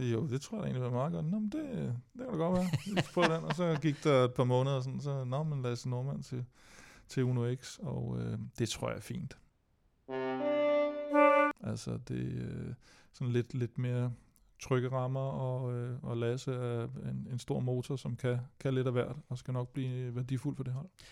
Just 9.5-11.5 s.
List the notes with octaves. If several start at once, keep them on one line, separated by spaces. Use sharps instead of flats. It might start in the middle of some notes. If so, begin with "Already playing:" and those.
C3
D4
D4 C#5